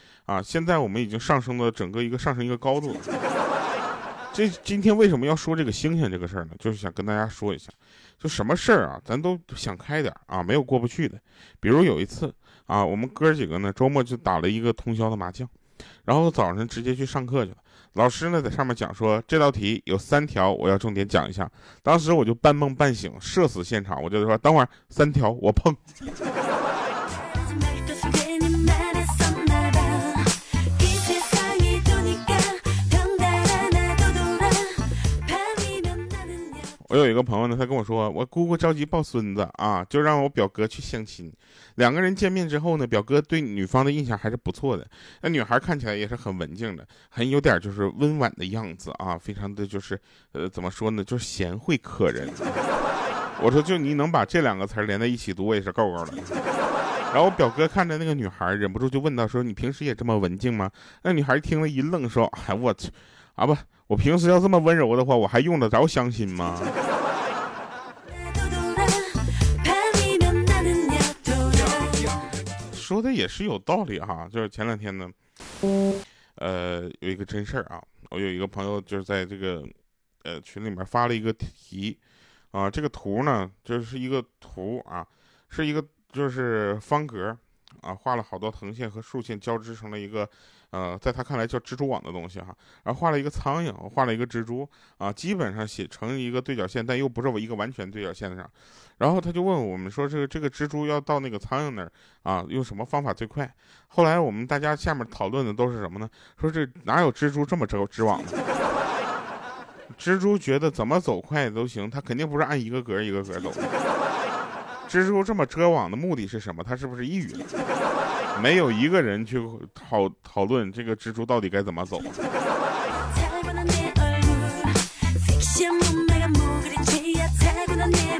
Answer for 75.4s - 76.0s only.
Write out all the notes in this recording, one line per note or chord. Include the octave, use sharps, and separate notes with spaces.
G3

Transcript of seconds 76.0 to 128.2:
呃，有一个真事儿啊，我有一个朋友就是在这个呃群里面发了一个题啊，这个图呢就是一个图啊，是一个就是方格。啊，画了好多横线和竖线交织成了一个，呃，在他看来叫蜘蛛网的东西哈。然后画了一个苍蝇，画了一个蜘蛛啊，基本上写成一个对角线，但又不是我一个完全对角线上。然后他就问我们说，这个这个蜘蛛要到那个苍蝇那儿啊，用什么方法最快？后来我们大家下面讨论的都是什么呢？说这哪有蜘蛛这么织织网的？蜘蛛觉得怎么走快都行，它肯定不是按一个格一个格走。蜘蛛这么遮网的目的是什么？它是不是抑郁了？没有一个人去讨讨论这个蜘蛛到底该怎么走。